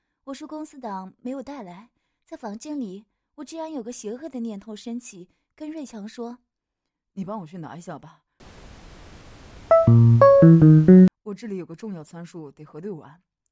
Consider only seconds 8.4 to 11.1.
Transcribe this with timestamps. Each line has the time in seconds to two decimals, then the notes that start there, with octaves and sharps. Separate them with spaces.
9.71 E5
9.87 A#2
10.21 C#5
10.42 E3
10.62 D#3
10.88 F#3